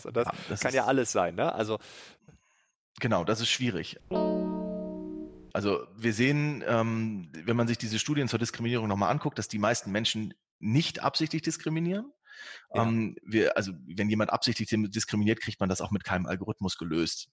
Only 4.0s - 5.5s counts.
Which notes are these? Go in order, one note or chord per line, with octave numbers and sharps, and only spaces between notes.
F#3 A3 D#4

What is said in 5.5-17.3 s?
Also wir sehen, ähm, wenn man sich diese Studien zur Diskriminierung nochmal anguckt, dass die meisten Menschen nicht absichtlich diskriminieren. Ja. Ähm, wir, also wenn jemand absichtlich diskriminiert, kriegt man das auch mit keinem Algorithmus gelöst.